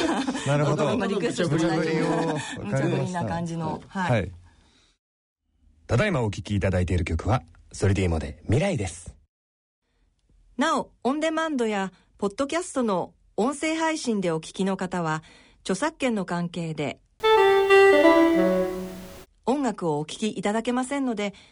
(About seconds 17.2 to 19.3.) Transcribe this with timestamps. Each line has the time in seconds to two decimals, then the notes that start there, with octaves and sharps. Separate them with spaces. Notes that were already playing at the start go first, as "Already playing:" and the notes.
17.24 A4
17.37 G4
17.70 G4
17.92 D4
18.03 E4
18.36 F#3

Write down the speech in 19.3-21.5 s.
音楽をお聞きいただけませんので、